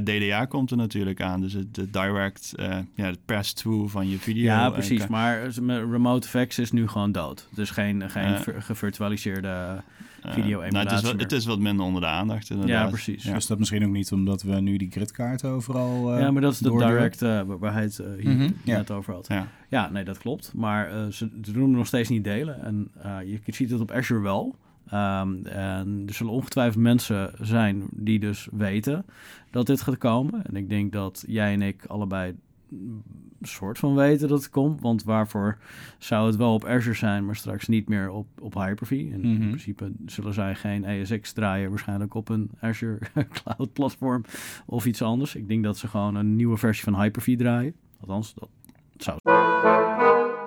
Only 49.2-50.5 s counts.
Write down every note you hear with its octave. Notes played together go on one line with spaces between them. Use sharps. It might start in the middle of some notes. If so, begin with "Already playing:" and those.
A2 F3 A3 B4
A2 F3 A3
D#3 G#3 B3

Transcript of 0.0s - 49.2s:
DDA komt er natuurlijk aan. Dus het de direct, ja, het pass-through van je video. Ja, precies. maar Remote FX is nu gewoon dood. Dus geen, geen gevirtualiseerde video nou, het, is wat, het is wat minder onder de aandacht inderdaad. Ja, precies. Ja. Is dat misschien ook niet omdat we nu die gridkaarten overal... ja, maar dat is de direct uh, waar hij het uh, hier mm -hmm. net ja. over had. Ja. ja, nee, dat klopt. Maar uh, ze, ze doen het nog steeds niet delen. En je ziet het op Azure wel. Um, en er zullen ongetwijfeld mensen zijn die dus weten dat dit gaat komen. En ik denk dat jij en ik allebei soort van weten dat het komt. Want waarvoor zou het wel op Azure zijn, maar straks niet meer op, op Hyper-V? En Mhm. in principe zullen zij geen ESX draaien, waarschijnlijk op een Azure Cloud platform of iets anders. Ik denk dat ze gewoon een nieuwe versie van Hyper-V draaien. Althans, dat zou